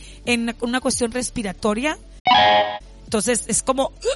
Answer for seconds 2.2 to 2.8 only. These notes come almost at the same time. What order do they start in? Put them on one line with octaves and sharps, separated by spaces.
F#5 B5 G#5 D#5